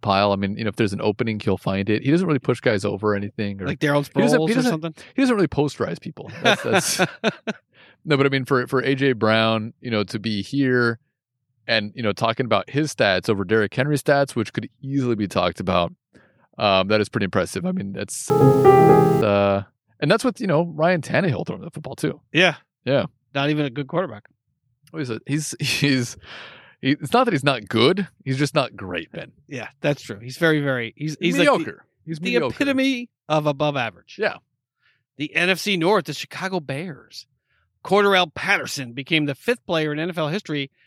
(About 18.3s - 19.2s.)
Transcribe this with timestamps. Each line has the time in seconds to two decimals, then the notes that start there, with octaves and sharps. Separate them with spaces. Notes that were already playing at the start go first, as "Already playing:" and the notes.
Already playing: C3 E3 G#3 G#4 A4
18.40 C3 G#4
18.65 G4
18.77 E3 G#3
18.89 G#4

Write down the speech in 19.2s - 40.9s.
uh, and that's what you know Ryan Tannehill throwing the football too. yeah, Yeah. Not even a good quarterback. Oh, He's a, he's he's He, it's not that he's not good. He's just not great, Ben. Yeah, that's true. He's very, very. He's he's mediocre. like the, he's the mediocre. epitome of above average. Yeah. The NFC North, the Chicago Bears. Cordarrelle Patterson became the fifth player in NFL history